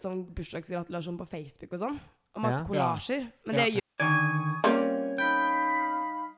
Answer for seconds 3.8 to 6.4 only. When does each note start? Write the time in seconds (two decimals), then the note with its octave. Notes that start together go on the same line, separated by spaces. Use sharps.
4.00 D3 D#3 D5 G#5 C#6 D#6
4.64 G3 A#3 C4 C#4 F4 G#6
5.18 D#4 F5 G5 B5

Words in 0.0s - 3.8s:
sånn bursdagsgratulasjon på Facebook og sånn. Og masse Ja. kollasjer. Men Ja, det ja.